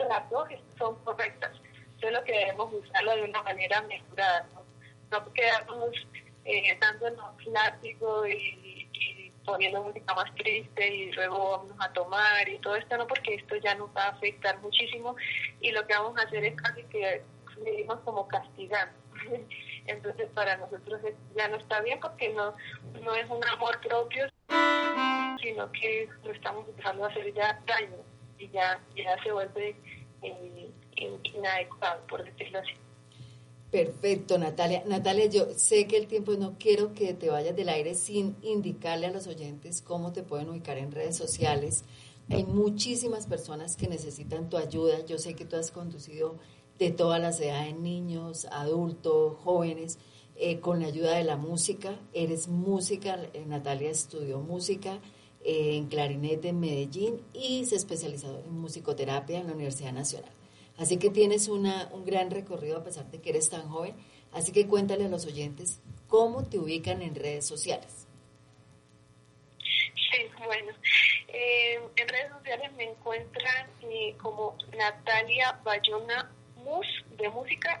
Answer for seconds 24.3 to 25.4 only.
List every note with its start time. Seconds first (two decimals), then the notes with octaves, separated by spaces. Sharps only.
24.50 D4 E4
24.95 C4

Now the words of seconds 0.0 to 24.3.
las dos son correctas, solo que debemos usarlo de una manera mejorada, no, no quedarnos eh, dándonos látigo y, y, poniendo música más triste y luego vamos a tomar y todo esto, no, porque esto ya nos va a afectar muchísimo y lo que vamos a hacer es casi que vivimos como castigando. entonces para nosotros ya no está bien porque no, no es un amor propio,